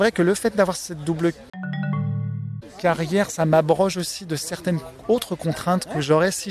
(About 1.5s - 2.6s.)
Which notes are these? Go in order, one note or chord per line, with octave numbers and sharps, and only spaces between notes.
F#3
D3
G3
D3
A2